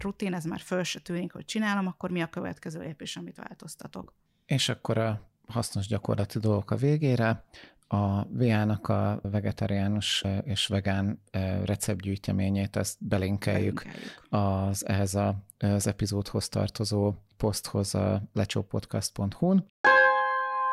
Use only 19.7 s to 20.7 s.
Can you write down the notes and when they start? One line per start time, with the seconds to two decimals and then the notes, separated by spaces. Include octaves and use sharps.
19.84 C5 G#5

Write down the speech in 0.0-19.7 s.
rutin, ez már föl se tűnik, hogy csinálom, akkor mi a következő lépés, amit változtatok. És akkor a hasznos gyakorlati dolgok a végére. A VA-nak a vegetariánus és vegán receptgyűjteményét, ezt belinkeljük, belinkeljük. az ehhez a, az epizódhoz tartozó poszthoz a lecsópodcast.hu-n.